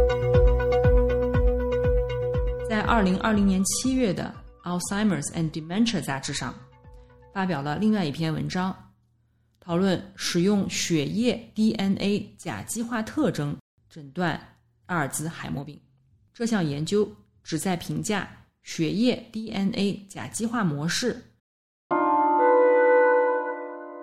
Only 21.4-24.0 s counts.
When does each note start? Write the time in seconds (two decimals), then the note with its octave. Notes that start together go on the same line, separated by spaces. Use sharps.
21.91 D4 D#4 F4
22.39 B4 A5